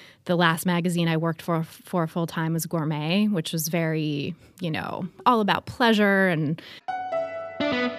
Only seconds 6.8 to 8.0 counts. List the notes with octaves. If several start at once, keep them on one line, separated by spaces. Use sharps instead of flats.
F#5
E5
D4 E5
B3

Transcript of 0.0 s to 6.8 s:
the last magazine I worked for for full time was Gourmet, which was very, you know, all about pleasure and